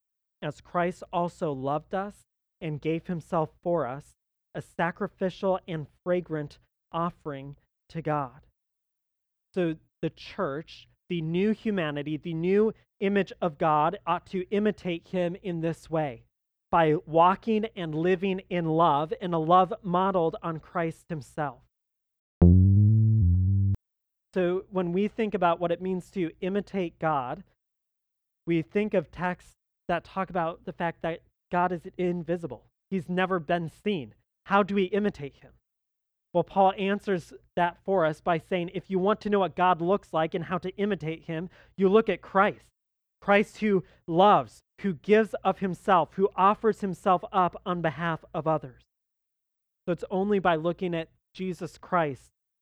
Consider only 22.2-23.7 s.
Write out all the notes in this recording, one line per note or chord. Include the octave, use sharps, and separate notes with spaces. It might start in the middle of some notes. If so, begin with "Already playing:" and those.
F2
F#2
G2
G#2
A2
F2
F#2
G2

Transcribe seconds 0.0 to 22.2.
as Christ also loved us and gave himself for us, a sacrificial and fragrant offering to God. So the church, the new humanity, the new image of God ought to imitate him in this way by walking and living in love, in a love modeled on Christ himself.